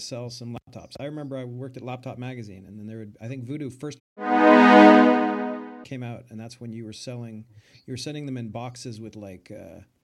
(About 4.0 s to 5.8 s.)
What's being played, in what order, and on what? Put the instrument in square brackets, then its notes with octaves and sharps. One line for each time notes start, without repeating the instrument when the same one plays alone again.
[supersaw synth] G#3 B3 D#4